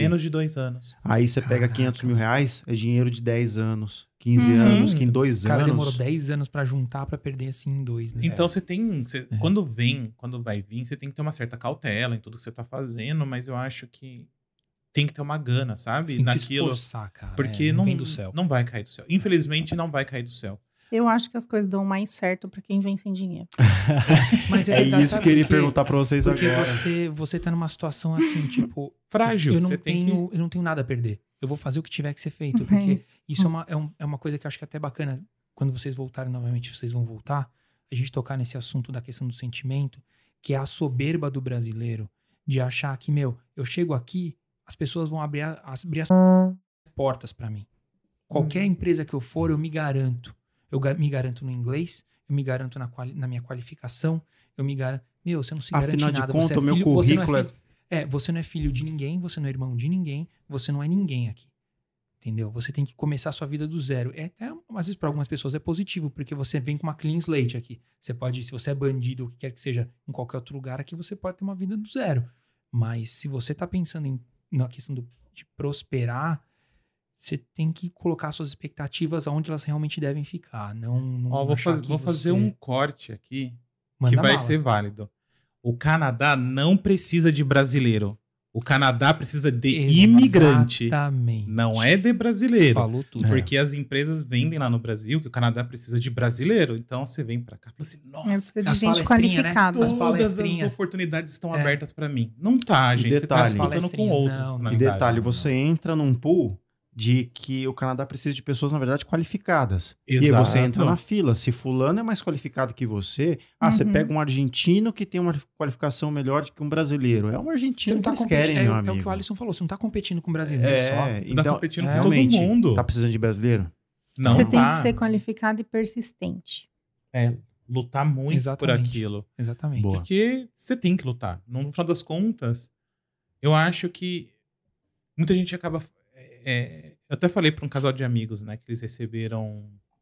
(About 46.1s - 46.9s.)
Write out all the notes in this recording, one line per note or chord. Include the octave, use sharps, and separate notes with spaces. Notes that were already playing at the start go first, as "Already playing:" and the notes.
Already playing: F#3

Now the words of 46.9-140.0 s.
portas pra mim. Qualquer empresa que eu for, eu me garanto. Eu me garanto no inglês, eu me garanto na, quali- na minha qualificação, eu me garanto. Meu, você não se garante Afinal de nada. contas, é o meu não currículo é- filho- é, você não é filho de ninguém, você não é irmão de ninguém, você não é ninguém aqui. Entendeu? Você tem que começar a sua vida do zero. É até, às vezes, para algumas pessoas é positivo, porque você vem com uma clean slate aqui. Você pode, se você é bandido, o que quer que seja, em qualquer outro lugar aqui, você pode ter uma vida do zero. Mas se você tá pensando em, na questão do- de prosperar, você tem que colocar suas expectativas aonde elas realmente devem ficar. Não, não Ó, vou, faz- vou fazer você- um corte aqui Manda que vai bala. ser válido. O Canadá não precisa de brasileiro. O Canadá precisa de imigrante. Exatamente. Não é de brasileiro. Falou tudo. É. Porque as empresas vendem lá no Brasil que o Canadá precisa de brasileiro. Então você vem pra cá e fala assim: É nossa, precisa de as gente né? qualificada. As todas as palestrinhas. oportunidades estão É. abertas pra mim. Não tá, E gente. Você tá detalhe. disputando com outros. não, não. E detalhe, você entra num pool de que o Canadá precisa de pessoas, na verdade, qualificadas. E aí Exato. você entra na fila. Se fulano é mais qualificado que você, ah, você Uhum. pega um argentino que tem uma qualificação melhor do que um brasileiro. É um Você argentino que tá eles competi- querem, é, meu é amigo. o que o Alisson falou, você não tá competindo com brasileiro É, só. Você tá então, competindo com realmente, todo mundo. tá precisando de brasileiro? Não Você tá. tem que ser qualificado e persistente. É, lutar muito Exatamente. por aquilo. Exatamente. Boa. Porque você tem que lutar. No final das contas, eu acho que muita gente acaba. É, eu até falei para um casal de amigos, né, que eles receberam